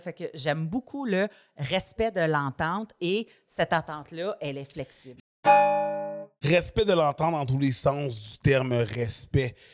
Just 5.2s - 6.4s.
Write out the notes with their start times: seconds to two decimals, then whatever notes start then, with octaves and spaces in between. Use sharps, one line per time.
5.44 D#3 G#3 D5 G#5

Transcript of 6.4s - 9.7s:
Respect de l'entente dans tous les sens du terme respect.